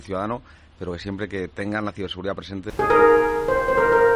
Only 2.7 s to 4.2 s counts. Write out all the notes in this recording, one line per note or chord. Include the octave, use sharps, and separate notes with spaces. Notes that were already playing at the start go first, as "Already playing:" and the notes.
G#4
A#4
C5
C5
A#4
A#4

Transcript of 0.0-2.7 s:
ciudadano, pero que siempre que tengan la ciberseguridad presente